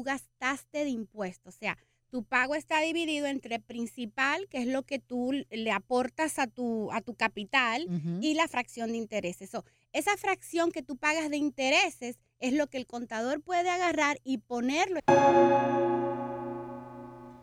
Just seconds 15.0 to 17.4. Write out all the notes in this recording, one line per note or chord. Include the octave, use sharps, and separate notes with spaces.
B2 C#4 F4 G#5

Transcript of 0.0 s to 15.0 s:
gastaste de impuestos. O sea, tu pago está dividido entre principal, que es lo que tú le aportas a tu, a tu capital, y la fracción de intereses. So, esa fracción que tú pagas de intereses es lo que el contador puede agarrar y ponerlo